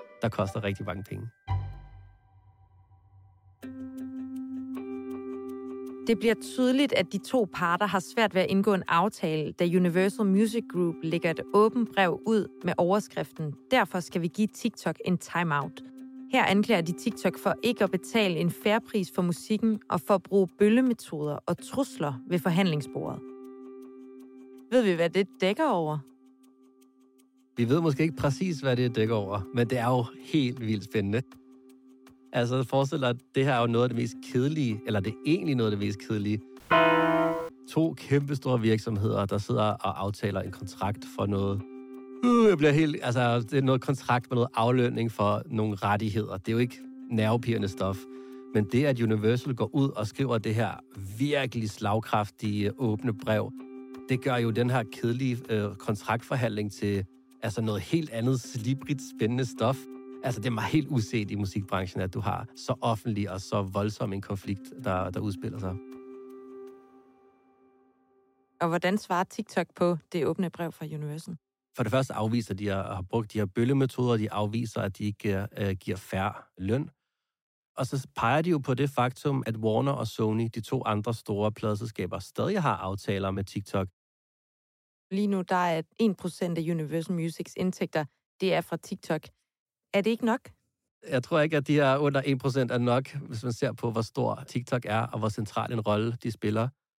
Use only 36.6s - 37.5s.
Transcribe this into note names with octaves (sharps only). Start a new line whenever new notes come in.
E3 D#4 F4 B4 E5 B5 C6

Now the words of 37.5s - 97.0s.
To kæmpe store virksomheder, der sidder og aftaler en kontrakt for noget. Uh, jeg bliver helt, altså, det er noget kontrakt med noget aflønning for nogle rettigheder. Det er jo ikke nervepirrende stof. Men det, at Universal går ud og skriver det her virkelig slagkraftige åbne brev, det gør jo den her kedelige øh, kontraktforhandling til altså noget helt andet slibrigt spændende stof. Altså, det er mig helt uset i musikbranchen, at du har så offentlig og så voldsom en konflikt, der, der udspiller sig. Og hvordan svarer TikTok på det åbne brev fra Universal? For det første afviser de at have brugt de her bøllemetoder, de afviser, at de ikke øh, giver færre løn. Og så peger de jo på det faktum, at Warner og Sony, de to andre store pladselskaber, stadig har aftaler med TikTok. Lige nu der er 1% af Universal Musics indtægter, det er fra TikTok. Er det ikke nok? Jeg tror ikke, at de her under 1% er nok, hvis man ser på, hvor stor TikTok er, og hvor central en rolle de spiller.